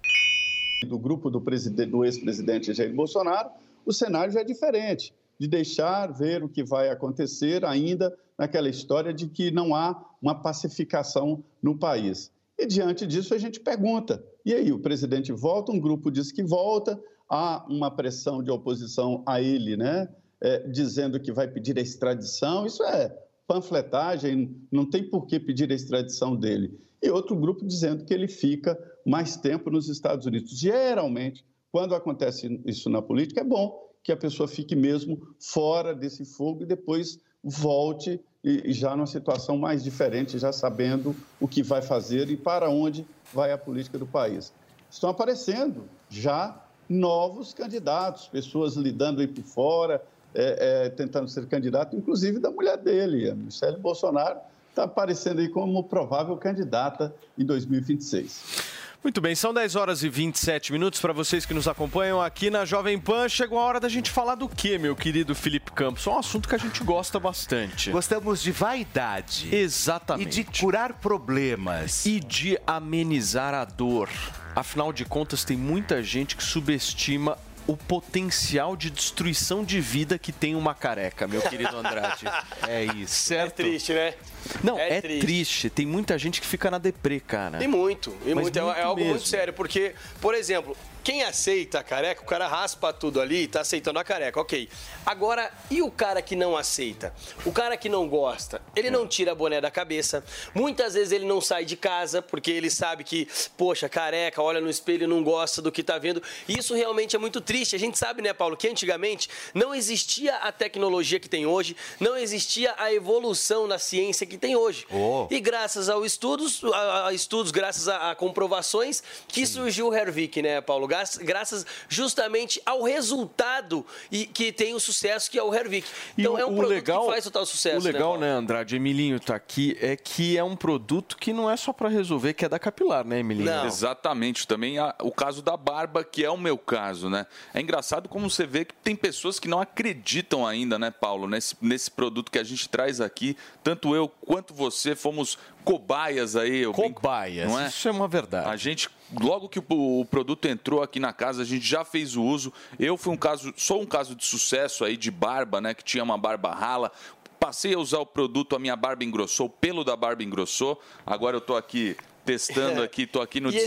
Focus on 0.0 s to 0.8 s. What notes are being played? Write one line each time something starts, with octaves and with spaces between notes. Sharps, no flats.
D#7
F#7
C#7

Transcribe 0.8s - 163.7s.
e do grupo do, do ex-presidente Jair Bolsonaro, o cenário já é diferente, de deixar ver o que vai acontecer ainda naquela história de que não há uma pacificação no país. E diante disso a gente pergunta: e aí, o presidente volta, um grupo diz que volta, há uma pressão de oposição a ele, né? É, dizendo que vai pedir a extradição, isso é panfletagem, não tem por que pedir a extradição dele. E outro grupo dizendo que ele fica mais tempo nos Estados Unidos. Geralmente, quando acontece isso na política, é bom que a pessoa fique mesmo fora desse fogo e depois volte já numa situação mais diferente, já sabendo o que vai fazer e para onde vai a política do país. Estão aparecendo já novos candidatos, pessoas lidando aí por fora, é, é, tentando ser candidato, inclusive da mulher dele, a Michelle Bolsonaro, está aparecendo aí como provável candidata em 2026. Muito bem, são 10 horas e 27 minutos para vocês que nos acompanham aqui na Jovem Pan. Chegou a hora da gente falar do que, meu querido Felipe Campos? É um assunto que a gente gosta bastante. Gostamos de vaidade. Exatamente. E de curar problemas. E de amenizar a dor. Afinal de contas, tem muita gente que subestima o potencial de destruição de vida que tem uma careca, meu querido Andrade. é isso. Certo? É triste, né? Não, é, é triste. triste. Tem muita gente que fica na deprê, cara. Tem muito. E muito, muito é, é algo mesmo. muito sério, porque, por exemplo, quem aceita a careca, o cara raspa tudo ali e tá aceitando a careca, ok. Agora, e o cara que não aceita? O cara que não gosta, ele não tira a boné da cabeça. Muitas vezes ele não sai de casa porque ele sabe que, poxa, careca, olha no espelho e não gosta do que tá vendo. E isso realmente é muito triste. A gente sabe, né, Paulo, que antigamente não existia a tecnologia que tem hoje, não existia a evolução na ciência que tem hoje. Oh. E graças aos estudos, a, a estudos, graças a, a comprovações, que surgiu o Hervik, né, Paulo? Graças justamente ao resultado e que tem o sucesso que é o Hervik. Então e é um o produto legal, que faz total sucesso. O legal, né, né, Andrade? Emilinho tá aqui, é que é um produto que não é só para resolver, que é da capilar, né, Emilinho? Não. Exatamente. Também há o caso da barba, que é o meu caso, né? É engraçado como você vê que tem pessoas que não acreditam ainda, né, Paulo, nesse, nesse produto que a gente traz aqui. Tanto eu quanto você fomos cobaias aí. eu brinco, Cobaias, não é? isso é uma verdade. A gente, logo que o, o produto entrou aqui na casa, a gente já fez o uso. Eu fui um caso, sou um caso de sucesso aí de barba, né? Que tinha uma barba rala. Passei a usar o produto, a minha barba engrossou, o pelo da barba engrossou. Agora eu tô aqui testando É. aqui, tô aqui no E esse-